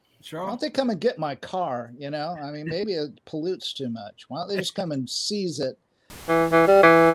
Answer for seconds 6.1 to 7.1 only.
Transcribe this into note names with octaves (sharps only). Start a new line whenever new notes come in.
E3
E3
G3
E3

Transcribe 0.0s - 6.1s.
Sure. Why don't they come and get my car? You know, I mean, maybe it pollutes too much. Why don't they just come and seize it